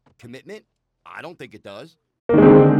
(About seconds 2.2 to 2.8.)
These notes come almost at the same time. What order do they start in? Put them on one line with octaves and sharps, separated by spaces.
A#3 D#3 G#3 C4 D3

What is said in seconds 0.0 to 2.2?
commitment? I don't think it does.